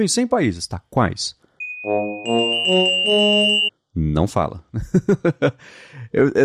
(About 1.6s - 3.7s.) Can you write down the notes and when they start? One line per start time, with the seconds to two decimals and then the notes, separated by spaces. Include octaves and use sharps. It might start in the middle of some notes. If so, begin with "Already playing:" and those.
Already playing: D#7
1.85 G#2
2.26 A#2 F7
2.39 F7
2.52 F#7
2.65 F#3 F7
2.86 F7
3.06 G#3 F#7
3.19 F7
3.33 F7
3.41 F#7
3.49 F7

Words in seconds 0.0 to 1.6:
em 100 países, tá? Quais?